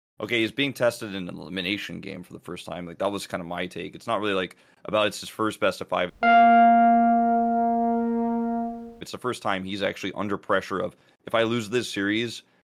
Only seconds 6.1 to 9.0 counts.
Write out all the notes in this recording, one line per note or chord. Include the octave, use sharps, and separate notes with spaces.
A#3 F5